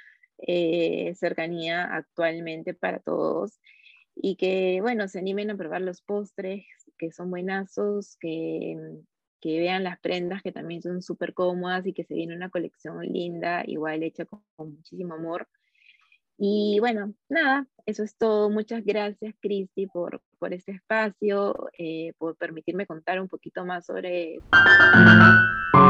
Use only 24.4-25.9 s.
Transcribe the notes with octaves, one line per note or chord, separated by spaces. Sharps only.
F6 G6
G6 A6
F6 G6
A2 F3 F#6 G#6
F6 G6
E6 F#6
C#3 F#3 C6 D6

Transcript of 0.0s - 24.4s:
eh, cercanía actualmente para todos. Y que, bueno, se animen a probar los postres, que son buenazos, que, que vean las prendas, que también son súper cómodas y que se viene una colección linda, igual hecha con muchísimo amor. Y bueno, nada, eso es todo. Muchas gracias, Cristi, por, por este espacio, eh, por permitirme contar un poquito más sobre,